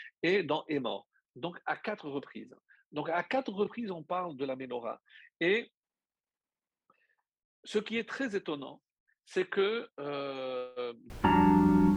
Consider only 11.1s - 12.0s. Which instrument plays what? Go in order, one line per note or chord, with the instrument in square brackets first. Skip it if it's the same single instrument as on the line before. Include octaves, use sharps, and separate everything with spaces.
[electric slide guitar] F2 F#3 G3 D4 A5 A#5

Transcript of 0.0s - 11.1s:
et dans Emor. Donc à quatre reprises. Donc à quatre reprises, on parle de la menorah. Et ce qui est très étonnant, c'est que, euh,